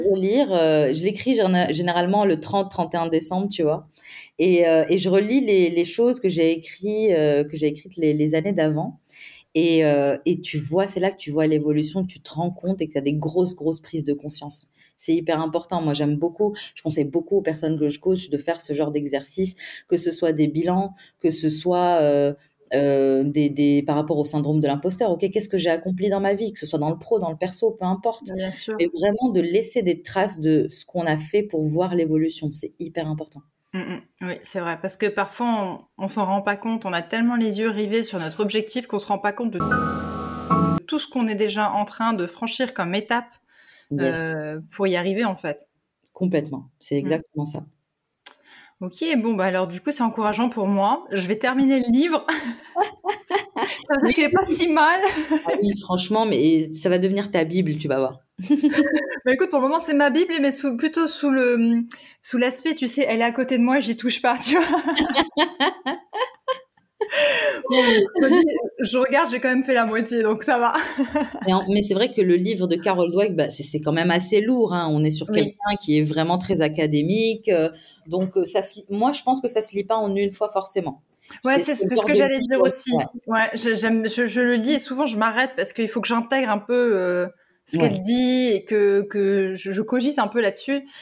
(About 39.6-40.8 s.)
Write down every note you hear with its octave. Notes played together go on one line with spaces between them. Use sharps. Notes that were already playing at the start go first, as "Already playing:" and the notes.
Already playing: E2 D#3 G#3 C#6 E6
D#6 F#6
F#2 E3 A3 C#6 E6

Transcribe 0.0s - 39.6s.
Relire, euh, je l'écris géné- généralement le 30-31 décembre, tu vois? Et, euh, et je relis les, les choses que j'ai écrites, euh, que j'ai écrites les, les années d'avant. Et, et tu vois, c'est là que tu vois l'évolution, que tu te rends compte et que tu as des grosses, grosses prises de conscience. C'est hyper important. Moi, j'aime beaucoup, je conseille beaucoup aux personnes que je coach de faire ce genre d'exercice, que ce soit des bilans, que ce soit euh, euh, des, des, par rapport au syndrome de l'imposteur. Ok, qu'est-ce que j'ai accompli dans ma vie, que ce soit dans le pro, dans le perso, peu importe. Bien sûr. Mais vraiment de laisser des traces de ce qu'on a fait pour voir l'évolution, c'est hyper important. Mm, mm. Oui, c'est vrai. Parce que parfois, on, on s'en rend pas compte. On a tellement les yeux rivés sur notre objectif qu'on se rend pas compte de